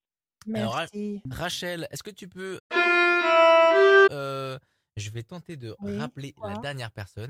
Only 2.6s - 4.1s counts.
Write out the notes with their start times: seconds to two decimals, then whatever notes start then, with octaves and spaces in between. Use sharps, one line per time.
2.71 F4
3.23 E4
3.73 G4